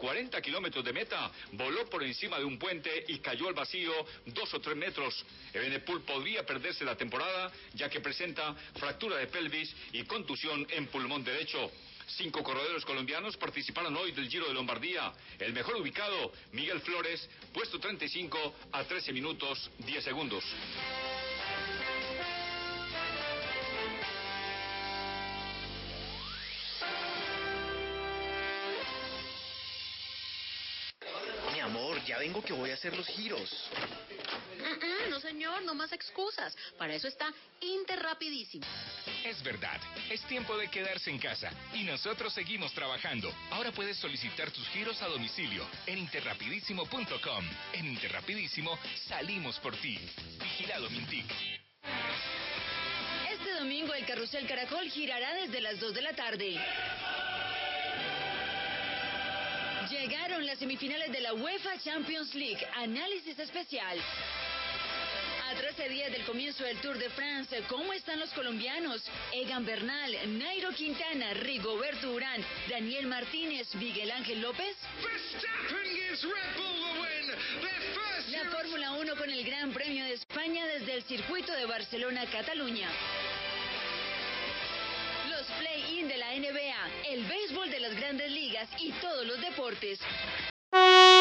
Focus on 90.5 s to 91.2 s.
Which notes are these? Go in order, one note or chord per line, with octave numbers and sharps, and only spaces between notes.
F#4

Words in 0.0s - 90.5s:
40 kilómetros de meta voló por encima de un puente y cayó al vacío dos o tres metros. Benepul podría perderse la temporada, ya que presenta fractura de pelvis y contusión en pulmón derecho. Cinco corredores colombianos participaron hoy del Giro de Lombardía. El mejor ubicado, Miguel Flores, puesto 35 a 13 minutos 10 segundos. Mi amor, ya vengo que voy a hacer los giros. Mm, mm, no, señor, no más excusas. Para eso está Interrapidísimo. Es verdad, es tiempo de quedarse en casa y nosotros seguimos trabajando. Ahora puedes solicitar tus giros a domicilio en interrapidísimo.com. En Interrapidísimo salimos por ti. Vigilado Mintic. Este domingo el Carrusel Caracol girará desde las 2 de la tarde. Llegaron las semifinales de la UEFA Champions League. Análisis especial. A 13 días del comienzo del Tour de France, ¿cómo están los colombianos? Egan Bernal, Nairo Quintana, Rigoberto Urán, Daniel Martínez, Miguel Ángel López. La Fórmula 1 con el Gran Premio de España desde el circuito de Barcelona, Cataluña. Los play-in de la NBA, el béisbol de las grandes ligas y todos los deportes.